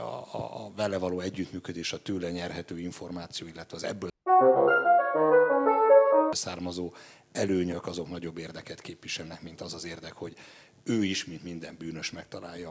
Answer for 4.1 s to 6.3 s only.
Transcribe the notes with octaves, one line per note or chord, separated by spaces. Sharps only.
F#4
C3
C#2
F6
F5
C#5
D#3
B4
C#4
A4
C#5
D#4